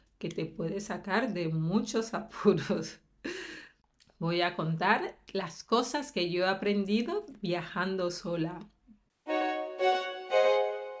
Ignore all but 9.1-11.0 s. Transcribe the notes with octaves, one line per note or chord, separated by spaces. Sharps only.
D#4 F#4 C#5
F#4 C#5 F#5
G#4 C5 D#5 F#5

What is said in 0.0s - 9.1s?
que te puede sacar de muchos apuros. Voy a contar las cosas que yo he aprendido viajando sola.